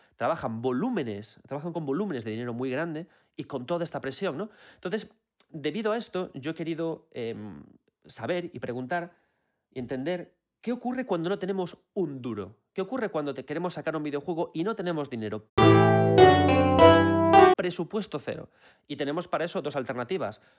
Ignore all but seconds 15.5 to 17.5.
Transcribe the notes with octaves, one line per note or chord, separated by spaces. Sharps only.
A2 E3 G4
F#2 D3 F#4
C4
G2 E3 E4
G4
F#4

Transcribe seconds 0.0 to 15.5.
Trabajan volúmenes, trabajan con volúmenes de dinero muy grande y con toda esta presión, ¿no? Entonces, debido a esto, yo he querido em, saber y preguntar y entender qué ocurre cuando no tenemos un duro. ¿Qué ocurre cuando queremos sacar un videojuego y no tenemos dinero?